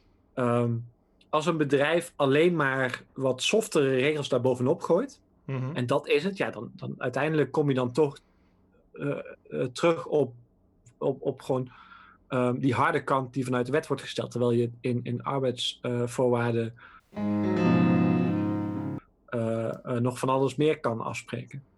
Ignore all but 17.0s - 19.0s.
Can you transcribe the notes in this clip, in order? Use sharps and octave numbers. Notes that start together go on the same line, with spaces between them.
G#2 G#3
F#3
F3
B2
C#3
G#2
C#3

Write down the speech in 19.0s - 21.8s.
eh, nog van alles meer kan afspreken.